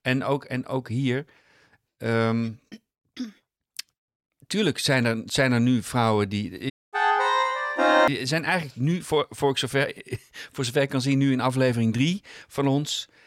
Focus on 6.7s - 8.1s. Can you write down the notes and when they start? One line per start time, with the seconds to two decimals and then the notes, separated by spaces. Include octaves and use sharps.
6.94 G#4 F#5 G5 A5
7.19 C5 A#5 B5
7.55 D5
7.78 C4 C#4 D#4 F4 C5 A#5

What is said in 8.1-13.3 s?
er zijn eigenlijk nu, voor, voor, ik zover, voor zover ik kan zien, nu in aflevering drie van ons.